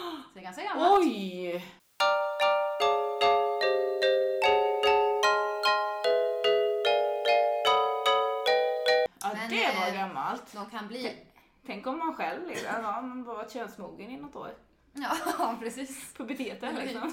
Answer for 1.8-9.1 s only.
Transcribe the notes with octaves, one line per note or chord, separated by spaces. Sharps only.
D5 G5 A#5 D6 F6
D5 G5 A#5 D6 F6
G#4 C#5 F5 A5 D6
G#4 C#5 F5 A5 D6
G4 C5 D#5
G4 C5 D#5
G#4 C#5 F#5 A5
G#4 C#5 F#5 A5
D#5 G#5 C6 F6
D#5 G#5 C6 F6
G#4 B4 E5
G#4 B4 E5
A#4 D5 F5 G#5
A#4 D5 F5 G#5
A4 C#5 F#5 B5 D#6
A4 C#5 F#5 B5 D#6
B4 D#5 G5
B4 D#5 G5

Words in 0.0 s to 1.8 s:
Så det är ganska gammalt. Oj!